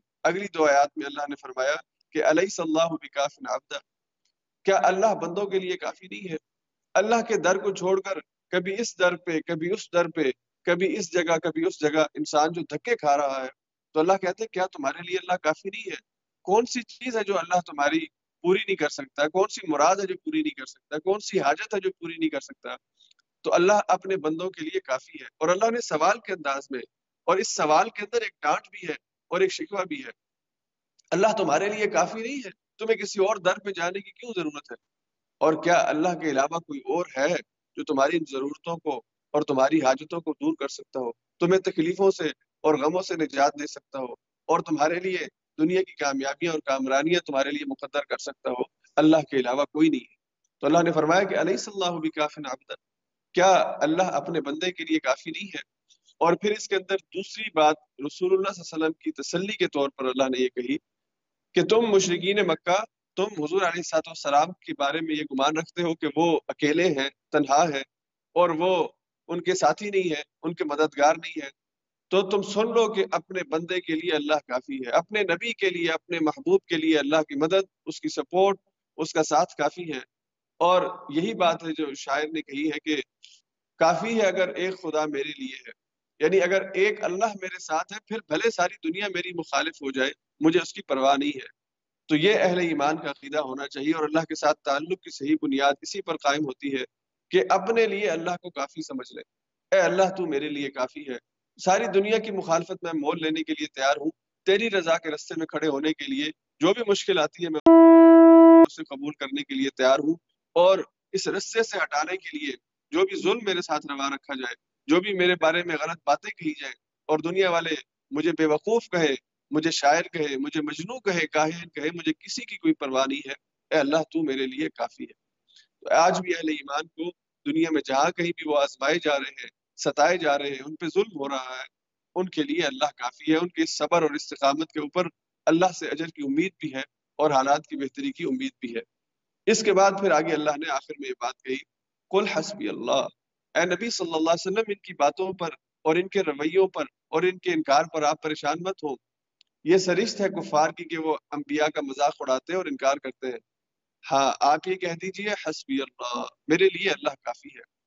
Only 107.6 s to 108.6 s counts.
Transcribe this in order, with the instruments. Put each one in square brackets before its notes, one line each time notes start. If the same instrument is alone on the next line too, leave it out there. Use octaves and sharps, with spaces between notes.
[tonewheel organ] E4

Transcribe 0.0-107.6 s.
اگلی دو آیات میں اللہ نے فرمایا کہ علیہ صلی اللہ کیا اللہ بندوں کے لیے کافی نہیں ہے؟ اللہ کے در کو چھوڑ کر کبھی اس در پہ، کبھی اس در پہ، کبھی اس جگہ، کبھی اس جگہ انسان جو دھکے کھا رہا ہے۔ تو اللہ کہتے کیا تمہارے لیے اللہ کافی نہیں ہے؟ کون سی چیز ہے جو اللہ تمہاری پوری نہیں کر سکتا؟ کون سی مراد ہے جو پوری نہیں کر سکتا؟ کون سی حاجت ہے جو پوری نہیں کر سکتا؟ تو اللہ اپنے بندوں کے لیے کافی ہے اور اللہ نے سوال کے انداز میں اور اس سوال کے اندر ایک ڈانٹ بھی ہے اور ایک شکوہ بھی ہے۔ اللہ تمہارے لیے کافی نہیں ہے، تمہیں کسی اور در پہ جانے کی کیوں ضرورت ہے؟ اور کیا اللہ کے علاوہ کوئی اور ہے جو تمہاری ان ضرورتوں کو اور تمہاری حاجتوں کو دور کر سکتا ہو؟ تمہیں تکلیفوں سے اور غموں سے نجات دے سکتا ہو اور تمہارے لیے دنیا کی کامیابیاں اور کامرانیاں تمہارے لیے مقدر کر سکتا ہو؟ اللہ کے علاوہ کوئی نہیں ہے۔ تو اللہ نے فرمایا کہ علیہ صلی اللہ کافی نابد کیا اللہ اپنے بندے کے لیے کافی نہیں ہے؟ اور پھر اس کے اندر دوسری بات رسول اللہ صلی اللہ علیہ وسلم کی تسلی کے طور پر اللہ نے یہ کہی کہ تم مشرقین مکہ، تم حضور علیہ سات والسلام کے بارے میں یہ گمان رکھتے ہو کہ وہ اکیلے ہیں، تنہا ہے اور وہ ان کے ساتھی نہیں ہے ان کے مددگار نہیں ہے تو تم سن لو کہ اپنے بندے کے لیے اللہ کافی ہے، اپنے نبی کے لیے، اپنے محبوب کے لیے اللہ کی مدد، اس کی سپورٹ، اس کا ساتھ کافی ہے۔ اور یہی بات ہے جو شاعر نے کہی ہے کہ کافی ہے اگر ایک خدا میرے لیے ہے۔ یعنی اگر ایک اللہ میرے ساتھ ہے، پھر بھلے ساری دنیا میری مخالف ہو جائے، مجھے اس کی پرواہ نہیں ہے۔ تو یہ اہل ایمان کا عقیدہ ہونا چاہیے اور اللہ کے ساتھ تعلق کی صحیح بنیاد اسی پر قائم ہوتی ہے کہ اپنے لیے اللہ کو کافی سمجھ لے۔ اے اللہ، تو میرے لیے کافی ہے۔ ساری دنیا کی مخالفت میں مول لینے کے لیے تیار ہوں۔ تیری رضا کے رستے میں کھڑے ہونے کے لیے، جو بھی مشکل آتی ہے، میں